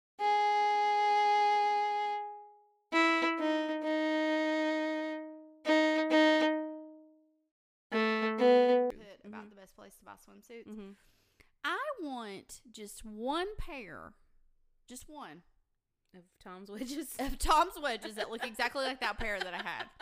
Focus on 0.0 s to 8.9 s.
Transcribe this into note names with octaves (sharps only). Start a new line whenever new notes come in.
G#4
E4
D#4
D#4
D#4
D#4
A3
B3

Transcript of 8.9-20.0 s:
input about the best place to buy swimsuits. hmm I want just one pair, just one of Tom's wedges. of Tom's wedges that look exactly like that pair that I had.